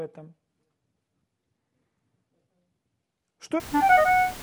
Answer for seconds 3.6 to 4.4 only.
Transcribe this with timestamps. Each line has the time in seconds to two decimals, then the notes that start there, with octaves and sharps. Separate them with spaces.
3.74 D4
3.82 G5
3.89 F#5
3.97 D#5
4.05 F#5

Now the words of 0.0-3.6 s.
этом. Что